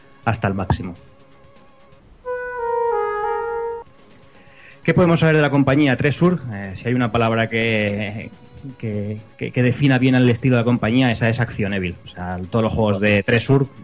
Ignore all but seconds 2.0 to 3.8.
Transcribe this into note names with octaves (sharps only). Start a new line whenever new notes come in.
B4
A#4
G#4
A#4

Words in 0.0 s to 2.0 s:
hasta el máximo.